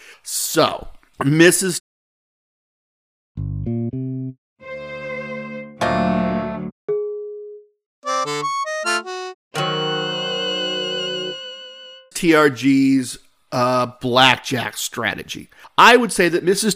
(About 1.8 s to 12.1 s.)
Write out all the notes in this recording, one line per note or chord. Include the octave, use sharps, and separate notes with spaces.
G1
A#2
C3
D2 C5
D2 A#2 F#3 A3 A#3 C5 D#5 F5
G#4
C4 D5
D3 A4
C#6
D#5
A3 F4 F6
F#4
D#3 F#3 C5 F#6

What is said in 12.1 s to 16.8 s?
TRG's uh, blackjack strategy. I would say that Mrs.